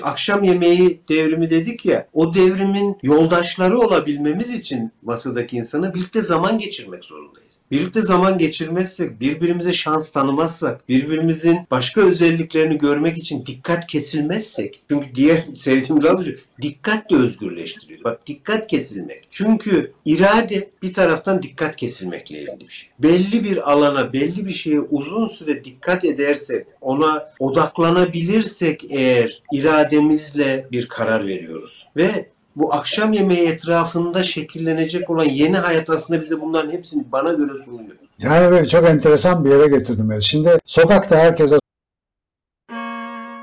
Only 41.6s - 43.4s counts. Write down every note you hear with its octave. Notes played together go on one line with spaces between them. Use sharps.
A#3 C#5